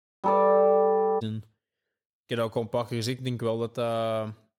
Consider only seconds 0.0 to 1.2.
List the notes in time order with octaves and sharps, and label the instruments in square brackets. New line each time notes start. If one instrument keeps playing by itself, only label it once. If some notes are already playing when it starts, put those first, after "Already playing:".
[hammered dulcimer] G3 A4 D5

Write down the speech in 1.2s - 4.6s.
En ik heb dat ook al een paar keer gezegd. Ik denk wel dat dat,